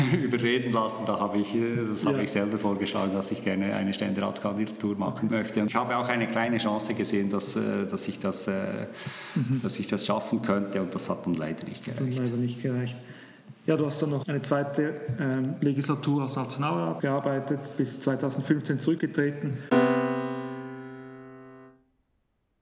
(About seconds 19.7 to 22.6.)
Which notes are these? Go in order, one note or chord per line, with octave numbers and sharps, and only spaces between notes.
C3 B3